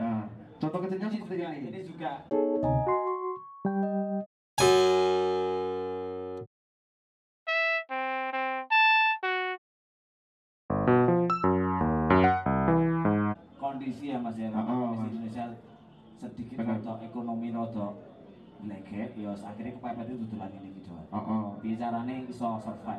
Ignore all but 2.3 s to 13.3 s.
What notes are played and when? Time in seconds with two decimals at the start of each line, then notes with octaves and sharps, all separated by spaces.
2.31 B3 D#4 G#4 A4 C#5
2.63 D2 C3 D#5 G#5 A#5
2.87 F#4 C6
3.07 C#6
3.65 G3 G5
3.83 D#5
4.58 F#2 G#5
7.48 E5
7.90 C4
8.33 C4
8.71 A5
9.23 F#4
10.70 G1
10.87 B2
11.08 F3
11.30 E6
11.44 F#2
11.81 D#2
12.10 F#2
12.24 F#5
12.46 C2
12.68 E3
13.05 G#2